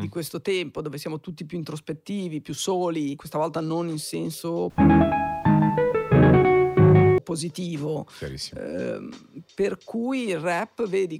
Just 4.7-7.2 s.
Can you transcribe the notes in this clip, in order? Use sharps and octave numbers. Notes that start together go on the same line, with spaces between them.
E2 D#3 G#3 C#4 E4 G#5
G#5
E5
G#5
G#2 D#3 G#3 A5
A5
B4
A4
E2 C#3 F#3 B3 D#4 G#4
G#4
F#4
F#4
G#2 D#3 F#3 F#4
F#4